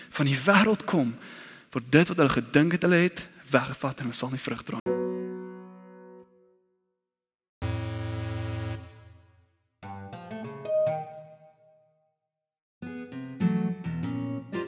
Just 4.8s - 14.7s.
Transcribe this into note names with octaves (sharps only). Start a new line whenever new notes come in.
F#3 B3
F2 A2
G2
F3
A3
C#3
D#5
D#3
B3 G#4
C3
E3 F#3 A3
E2 B2
A#2 C#4
F4 G4 A#4 C5 D5 D#5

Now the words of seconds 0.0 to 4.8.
van die wêreld kom, word dit wat hulle gedink het hulle het weggevat en hulle sal nie vrug dra